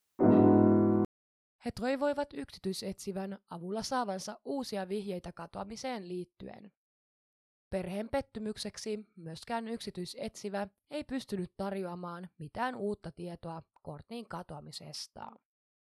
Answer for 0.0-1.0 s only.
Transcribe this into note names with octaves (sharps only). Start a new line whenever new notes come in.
G#2 E3 B3 D4 F#4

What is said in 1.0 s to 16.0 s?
He toivoivat yksityisetsivän avulla saavansa uusia vihjeitä katoamiseen liittyen. Perheen pettymykseksi myöskään yksityisetsivä ei pystynyt tarjoamaan mitään uutta tietoa Courtneyn katoamisesta.